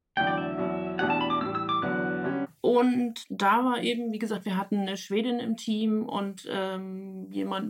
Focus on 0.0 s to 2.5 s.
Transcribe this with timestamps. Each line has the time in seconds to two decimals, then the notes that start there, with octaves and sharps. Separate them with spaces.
0.17 E2 D3 F#3 A3 D4 G5
0.27 D5
0.38 E5
0.58 E2 B2 F#3
0.99 E2 B2 A3 D4 G4 F#5
1.10 A5
1.21 B5
1.30 D6
1.41 A2 E3 G3 E6
1.55 E6
1.69 D6
1.82 E2 D3 F#3 B3 F#6
2.24 D3 G3 C#4